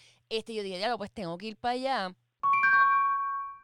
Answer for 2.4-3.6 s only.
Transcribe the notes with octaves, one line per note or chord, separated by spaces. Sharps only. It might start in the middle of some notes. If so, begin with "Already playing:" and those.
C#6
D7
G6
C#6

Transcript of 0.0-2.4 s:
este, yo dije, ya, pues tengo que ir para allá.